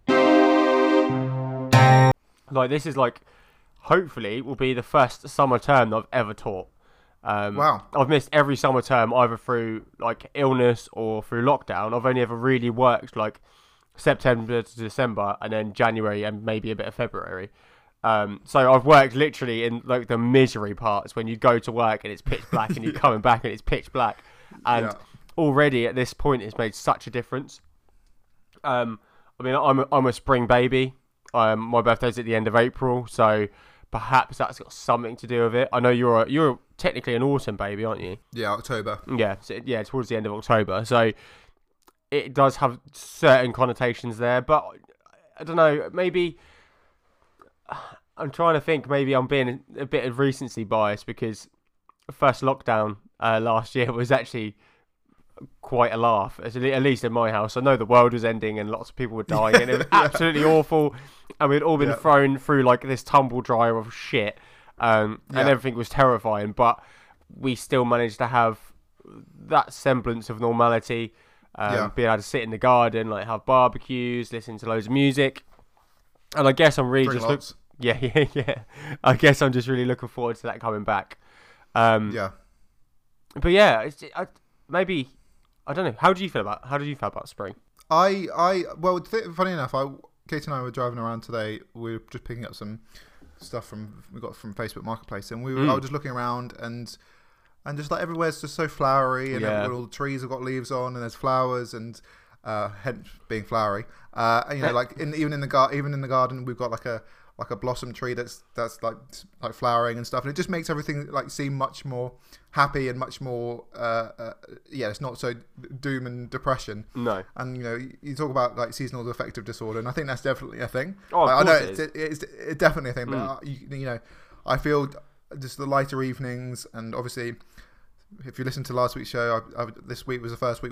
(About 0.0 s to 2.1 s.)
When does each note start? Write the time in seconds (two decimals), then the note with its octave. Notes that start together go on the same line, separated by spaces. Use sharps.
0.09 C4 D#4 G4 C5 E5 F5
1.09 C3
1.73 C3 A4 D#5 G5 A#6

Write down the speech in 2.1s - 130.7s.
like this is like hopefully will be the first summer term that I've ever taught. Um, Wow. I've missed every summer term either through like illness or through lockdown. I've only ever really worked like September to December and then January and maybe a bit of February. Um, so I've worked literally in like the misery parts when you go to work and it's pitch black and you're coming back and it's pitch black. And Yeah. already at this point it's made such a difference. Um, I mean, I'm a, I'm a spring baby. Um, my birthday's at the end of April, so perhaps that's got something to do with it. I know you're a, you're technically an autumn baby, aren't you? Yeah, October. Yeah, so, yeah, towards the end of October. So it does have certain connotations there, but I don't know. Maybe I'm trying to think. Maybe I'm being a bit of recency bias because first lockdown uh, last year was actually quite a laugh, at least in my house. I know the world was ending and lots of people were dying, and it was absolutely awful. And we'd all been Yeah. thrown through like this tumble dryer of shit, um, and Yeah. everything was terrifying. But we still managed to have that semblance of normality. Um. Being able to sit in the garden, like have barbecues, listen to loads of music, and I guess I'm really just look- yeah, yeah, yeah. I guess I'm just really looking forward to that coming back. Um, Yeah. but yeah, it's, I, maybe I don't know. How do you feel about how do you feel about spring? I, I, well, th- funny enough, I, Kate and I were driving around today. We were just picking up some stuff from we got from Facebook Marketplace, and we were, I Mm. was just looking around and and just like everywhere's just so flowery, and Yeah. all the trees have got leaves on, and there's flowers, and uh, hence being flowery. Uh, and you know, like in even in the gar- even in the garden, we've got like a like a blossom tree that's that's like like flowering and stuff, and it just makes everything like seem much more happy and much more uh, uh, yeah, it's not so doom and depression. No, And you know, you talk about like seasonal affective disorder, and I think that's definitely a thing. Oh, Like, I know it it's, it's, it's definitely a thing, but Mm. uh, you, you know, I feel just the lighter evenings, and obviously, if you listen to last week's show, I, I, this week was the first week